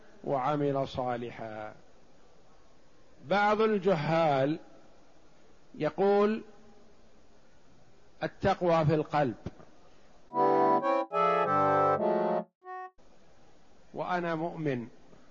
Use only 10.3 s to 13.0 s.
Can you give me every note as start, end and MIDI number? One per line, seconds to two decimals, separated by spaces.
10.32 10.77 50
10.32 10.77 55
10.32 10.77 57
10.32 10.77 59
10.32 10.77 64
10.82 11.01 60
10.82 11.01 61
10.82 11.01 64
10.82 11.01 73
10.82 11.01 79
11.13 11.44 53
11.13 11.44 68
11.13 11.44 69
11.13 11.44 74
11.13 11.44 76
11.13 11.44 80
11.44 11.94 43
11.44 11.94 50
11.44 11.94 55
11.44 11.94 67
11.44 11.94 69
11.44 11.94 72
11.95 12.38 53
11.95 12.38 54
11.95 12.38 56
11.95 12.38 57
12.64 12.86 66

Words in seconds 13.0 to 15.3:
وأنا مؤمن